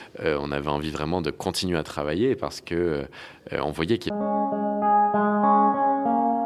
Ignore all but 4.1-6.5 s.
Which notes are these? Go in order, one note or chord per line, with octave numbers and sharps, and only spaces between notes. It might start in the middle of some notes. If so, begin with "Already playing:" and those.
Already playing: G#3
C#4
G#3
G#4
G#3
C#4
C#4
A#3